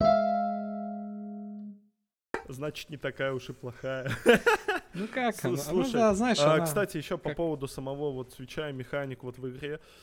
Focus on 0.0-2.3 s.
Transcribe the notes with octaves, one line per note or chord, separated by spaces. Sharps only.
G#3 E5 F5